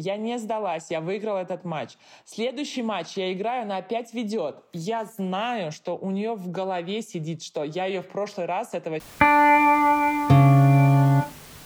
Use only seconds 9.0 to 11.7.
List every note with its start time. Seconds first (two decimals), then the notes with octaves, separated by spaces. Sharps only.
9.21 D4
10.30 C#3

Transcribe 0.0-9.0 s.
Я не сдалась, я выиграла этот матч. Следующий матч я играю, она опять ведет. Я знаю, что у нее в голове сидит, что я ее в прошлый раз этого